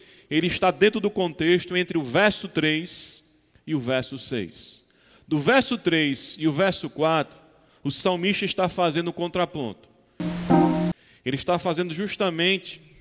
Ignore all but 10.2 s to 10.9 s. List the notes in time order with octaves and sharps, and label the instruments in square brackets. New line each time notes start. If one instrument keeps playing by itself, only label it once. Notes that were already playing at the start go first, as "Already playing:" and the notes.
Already playing: [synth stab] F3 D#4
F3 C4 D#4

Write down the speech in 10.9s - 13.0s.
Ele está fazendo justamente